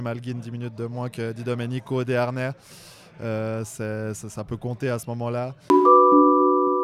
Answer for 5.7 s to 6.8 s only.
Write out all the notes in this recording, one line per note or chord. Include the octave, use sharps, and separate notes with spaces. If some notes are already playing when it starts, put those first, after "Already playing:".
Already playing: D4 F#4 B5
B4 D6
D4
F#4
D4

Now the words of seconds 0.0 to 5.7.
Malguin, 10 minutes de moins que Di Domenico. Euh, ça, ça peut compter à ce moment-là.